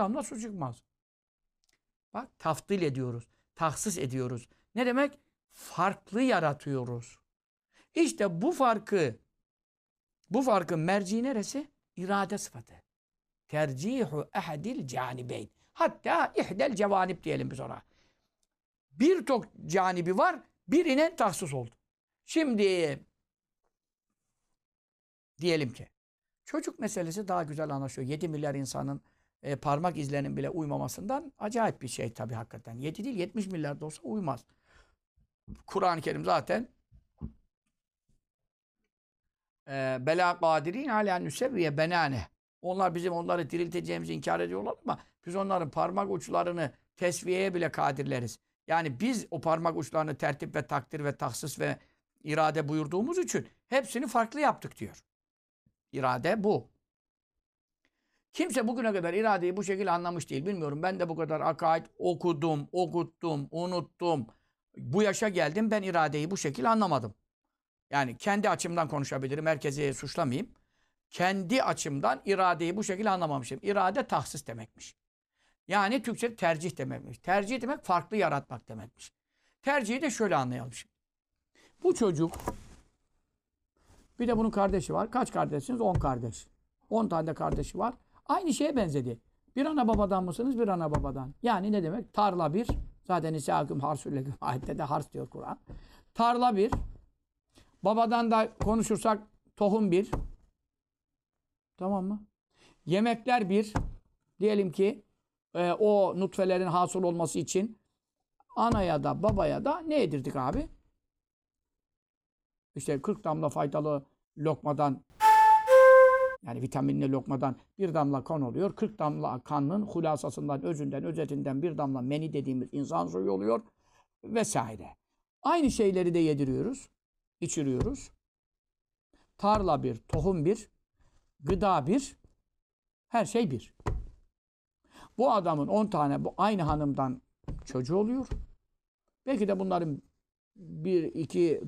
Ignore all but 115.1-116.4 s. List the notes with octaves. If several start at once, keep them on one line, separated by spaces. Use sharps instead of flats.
A5
C5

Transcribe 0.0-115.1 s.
damla su çıkmaz. Bak taftil ediyoruz. Tahsis ediyoruz. Ne demek? Farklı yaratıyoruz. İşte bu farkı bu farkın merci neresi? İrade sıfatı. Tercihu ehadil canibeyn. Hatta ihdel cevanip diyelim biz ona. Bir canibi var, birine tahsis oldu. Şimdi diyelim ki çocuk meselesi daha güzel anlaşıyor. 7 milyar insanın e, parmak izlerinin bile uymamasından acayip bir şey tabii hakikaten. 7 değil 70 milyar da olsa uymaz. Kur'an-ı Kerim zaten bela kadirin ala nüsevviye benane. Onlar bizim onları dirilteceğimizi inkar ediyorlar ama biz onların parmak uçlarını tesviyeye bile kadirleriz. Yani biz o parmak uçlarını tertip ve takdir ve tahsis ve irade buyurduğumuz için hepsini farklı yaptık diyor. İrade bu. Kimse bugüne kadar iradeyi bu şekilde anlamış değil. Bilmiyorum ben de bu kadar akaid okudum, okuttum, unuttum. Bu yaşa geldim ben iradeyi bu şekilde anlamadım. Yani kendi açımdan konuşabilirim. Herkesi suçlamayayım. Kendi açımdan iradeyi bu şekilde anlamamışım. İrade tahsis demekmiş. Yani Türkçe tercih demekmiş. Tercih demek farklı yaratmak demekmiş. Tercihi de şöyle anlayalım. Bu çocuk bir de bunun kardeşi var. Kaç kardeşsiniz? 10 kardeş. 10 tane de kardeşi var. Aynı şeye benzedi. Bir ana babadan mısınız? Bir ana babadan. Yani ne demek? Tarla bir. Zaten İsa'küm harsülleküm ayette de hars diyor Kur'an. Tarla bir. Babadan da konuşursak tohum bir. Tamam mı? Yemekler bir. Diyelim ki e, o nutfelerin hasıl olması için anaya da babaya da ne yedirdik abi? İşte 40 damla faydalı lokmadan